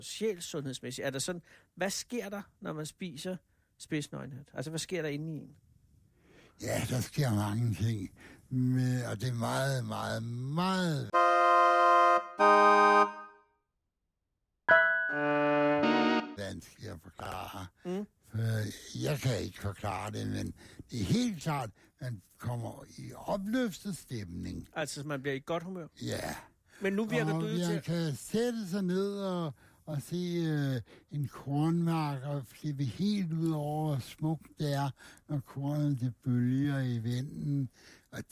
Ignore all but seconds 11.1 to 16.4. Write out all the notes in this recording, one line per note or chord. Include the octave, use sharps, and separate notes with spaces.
F4 C5 D#5
G#3 D#4 G5 D#6
E5 B5 F#6 G#6
D3
A#3 D#4 F#4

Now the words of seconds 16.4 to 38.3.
vanskeligt at forklare. Mm. For jeg kan ikke forklare det, men det er helt klart, at man kommer i opløftet stemning. Altså, man bliver i godt humør. Ja. Men nu virker og du til... kan sætte sig ned og, og se øh, en kornmark og flippe helt ud over, hvor smukt det er, når kornet det bølger i vinden. Og